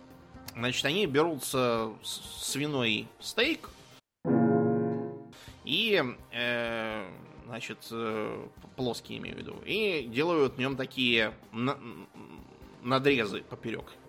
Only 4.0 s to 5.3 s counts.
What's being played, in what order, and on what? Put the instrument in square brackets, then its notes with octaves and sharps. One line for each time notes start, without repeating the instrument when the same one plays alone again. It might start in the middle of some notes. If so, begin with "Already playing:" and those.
[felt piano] A#2 C#3 E3